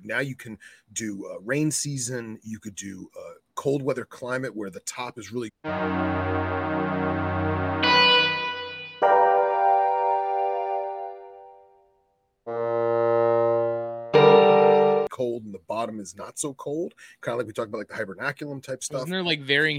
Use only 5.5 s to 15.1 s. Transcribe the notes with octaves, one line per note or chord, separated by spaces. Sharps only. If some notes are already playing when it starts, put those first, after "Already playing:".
F#2 D#3
B4
G4 B4 D5 F5 G5 A#5
A#2
D3 G3 A#4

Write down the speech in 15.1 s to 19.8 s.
cold and the bottom is not so cold. Kind of like we talked about, like the hibernaculum type stuff. Wasn't there like varying